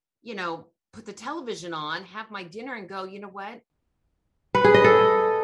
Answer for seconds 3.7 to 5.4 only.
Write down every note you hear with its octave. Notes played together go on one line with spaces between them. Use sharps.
B4
G#4
D#5
A4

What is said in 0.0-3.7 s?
you know, put the television on, have my dinner, and go, you know what?